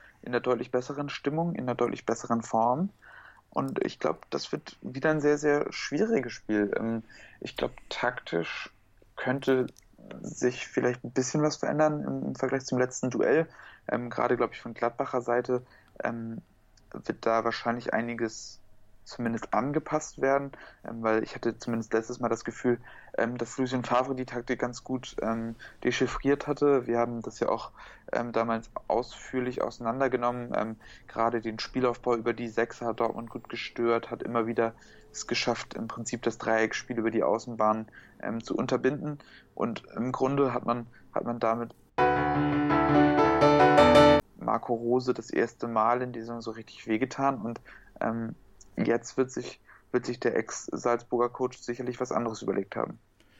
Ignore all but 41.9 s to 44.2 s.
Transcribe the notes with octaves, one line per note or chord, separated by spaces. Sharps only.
D2 F#4 B4
D2
D3
D3
D2 E4 A4
D3
D4 F#4
D3
E4 A4
D2
D3 A4 D5
D3 F#4 B4
E2 A4 D5
D3 A4 D5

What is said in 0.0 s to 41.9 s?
in der deutlich besseren Stimmung, in der deutlich besseren Form. Und ich glaube, das wird wieder ein sehr, sehr schwieriges Spiel. Ähm, ich glaube, taktisch könnte sich vielleicht ein bisschen was verändern im, Vergleich zum letzten Duell. Ähm, Gerade, glaube ich, von Gladbacher Seite ähm, wird da wahrscheinlich einiges zumindest angepasst werden, ähm, weil ich hatte zumindest letztes Mal das Gefühl, ähm, dass Lucien Favre die Taktik ganz gut ähm, dechiffriert hatte. Wir haben das ja auch ähm, damals ausführlich auseinandergenommen. Ähm, gerade den Spielaufbau über die Sechser hat Dortmund gut gestört, hat immer wieder es geschafft, im Prinzip das Dreieckspiel über die Außenbahn ähm, zu unterbinden. Und im Grunde hat man, hat man damit